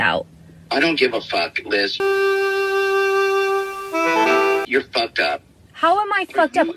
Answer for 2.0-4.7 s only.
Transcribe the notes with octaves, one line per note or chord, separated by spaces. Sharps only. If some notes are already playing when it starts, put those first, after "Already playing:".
Already playing: G4
E4
B4
A4
B3 E4 G4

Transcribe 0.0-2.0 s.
out. I don't give a fuck, Liz.